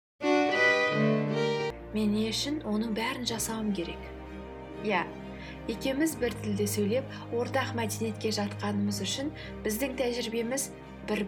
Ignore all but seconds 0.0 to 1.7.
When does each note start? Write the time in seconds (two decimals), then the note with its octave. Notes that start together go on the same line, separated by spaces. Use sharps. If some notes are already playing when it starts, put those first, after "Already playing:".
0.22 D4 F#4
0.52 G4 B4 D#5
0.92 D3 A3
1.30 G4 A#4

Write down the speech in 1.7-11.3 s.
Мен не үшін оның бәрін жасауым керек. Иә екеуміз бір тілде сөйлеп ортақ мәдениетке жатқанымыз үшін біздің тәжірибеміз бір